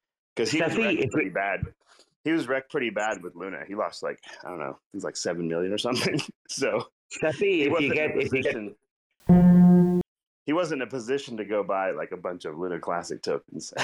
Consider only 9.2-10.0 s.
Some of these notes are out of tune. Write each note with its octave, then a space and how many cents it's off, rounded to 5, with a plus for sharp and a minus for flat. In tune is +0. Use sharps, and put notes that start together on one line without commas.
F3 +30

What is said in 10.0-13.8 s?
he wasn't in a position to go buy like a bunch of Luna Classic tokens.